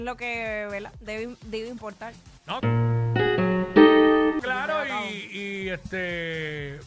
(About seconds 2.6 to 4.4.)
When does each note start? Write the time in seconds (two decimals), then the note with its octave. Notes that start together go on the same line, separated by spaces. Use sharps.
2.63 A#2
3.16 F#4 G#4
3.38 F#3
3.76 D#4 G4 A4 D#5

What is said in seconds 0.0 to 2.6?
lo que ¿verdad? Debe, debe importar. No,